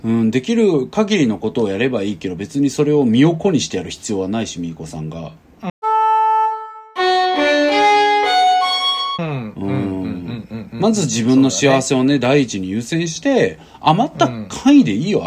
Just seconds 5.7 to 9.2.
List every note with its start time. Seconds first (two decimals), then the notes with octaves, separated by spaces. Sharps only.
5.83 A4
6.97 F#4
7.36 D4
7.70 G#4
8.24 F#5
8.62 C#6